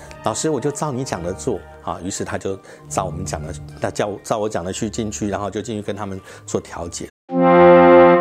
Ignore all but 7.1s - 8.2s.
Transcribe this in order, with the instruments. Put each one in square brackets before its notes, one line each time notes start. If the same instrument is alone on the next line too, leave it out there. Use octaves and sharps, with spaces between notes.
[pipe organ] F3 C4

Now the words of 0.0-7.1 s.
老师我就照你讲的做啊。于是他就照我们讲的，他叫照我讲的去进去，然后就进去跟他们做调解。